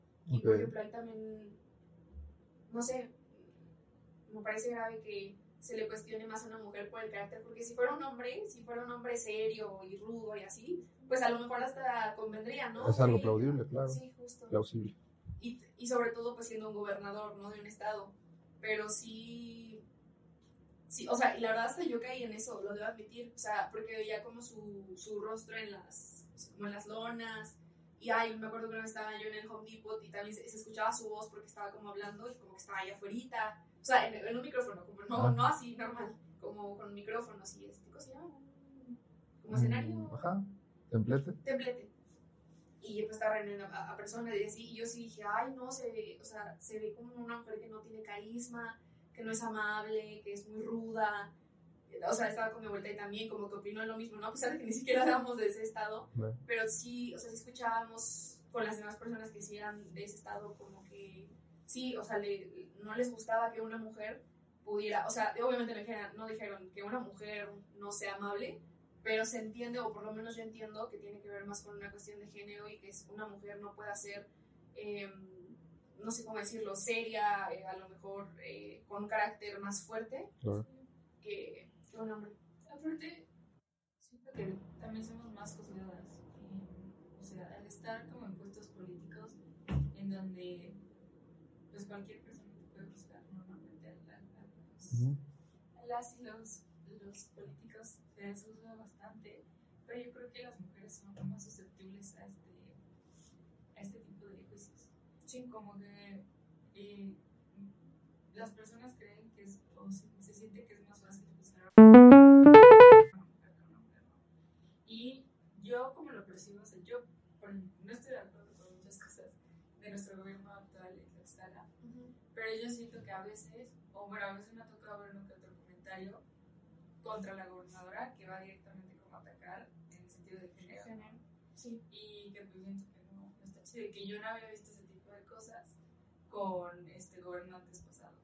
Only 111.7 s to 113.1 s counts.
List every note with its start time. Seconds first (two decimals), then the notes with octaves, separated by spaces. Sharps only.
111.78 A3
111.94 B3
112.12 C#4
112.46 D4
112.54 A4
112.63 B4
112.71 A4
112.80 B4
112.92 A4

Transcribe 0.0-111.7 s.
Y por ejemplo, ahí también, no sé, me parece grave que se le cuestione más a una mujer por el carácter, porque si fuera un hombre, si fuera un hombre serio y rudo y así, pues a lo mejor hasta convendría, ¿no? Es algo plaudible, claro. Sí, justo Plausible. y, y sobre todo pues siendo un gobernador, ¿no? De un estado. Pero sí, sí, o sea, y la verdad hasta yo caí en eso, lo debo admitir, o sea, porque veía como su, su rostro en las, como en las lonas, y ay, me acuerdo que estaba yo en el Home Depot y también se, se escuchaba su voz porque estaba como hablando y como que estaba ahí afuera, o sea, en, en un micrófono, como no, Ah. no así normal, como con micrófonos y este, ¿cómo se llama? Como escenario Mm, Ajá. Templete. templete. Y pues estaba reuniendo a, a personas y así, y yo sí dije, ay, no, se ve, o sea, se ve como una mujer que no tiene carisma, que no es amable, que es muy ruda. O sea, estaba con mi vuelta y también como que opinó lo mismo, ¿no? A pesar de que ni siquiera éramos de ese estado, pero sí, o sea, sí escuchábamos con las demás personas que sí eran de ese estado como que, sí, o sea, le- no les gustaba que una mujer pudiera, o sea, obviamente no dijeron, no dijeron que una mujer no sea amable, pero se entiende, o por lo menos yo entiendo, que tiene que ver más con una cuestión de género y que es una mujer no pueda ser, eh, no sé cómo decirlo, seria, eh, a lo mejor eh, con un carácter más fuerte Claro. que, que un hombre. Aparte, siento que también somos más juzgadas. o sea, al estar como en puestos políticos en donde pues cualquier persona te puede juzgar normalmente a, la- a los- Ujú. a las y los, los políticos se les juzga bastante pero yo creo que las mujeres son más susceptibles a este, a este tipo de juicios. Sí, como que eh, las personas creen que es, o se, se, siente que es más fácil juzgar a